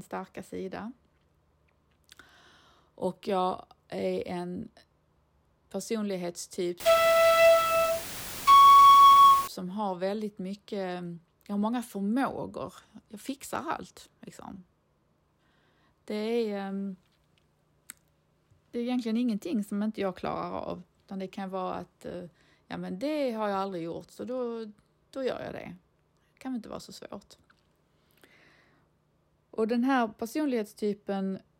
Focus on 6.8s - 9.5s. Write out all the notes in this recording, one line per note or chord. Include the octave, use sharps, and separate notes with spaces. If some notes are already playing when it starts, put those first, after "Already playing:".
E5
C#6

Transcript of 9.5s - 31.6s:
som har väldigt mycket, jag har många förmågor. Jag fixar allt liksom. Det är ehm, det är egentligen ingenting som inte jag klarar av. Utan det kan vara att, eh, ja men det har jag aldrig gjort så då, då gör jag det. Det kan väl inte vara så svårt. Och den här personlighetstypen